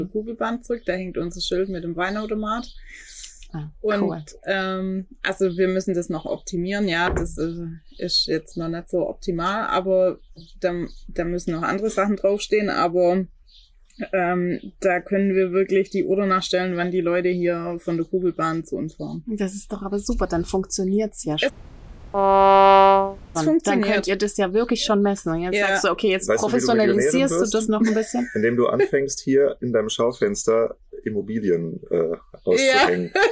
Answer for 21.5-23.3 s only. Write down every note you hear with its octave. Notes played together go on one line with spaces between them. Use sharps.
G3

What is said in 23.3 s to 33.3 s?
Es funktioniert. Dann könnt ihr das ja wirklich schon messen. Und jetzt Ja. sagst du, okay, jetzt Weißt du, du professionalisierst du, wirst? das noch ein bisschen. Indem du anfängst, hier in deinem Schaufenster Immobilien äh, auszuhängen.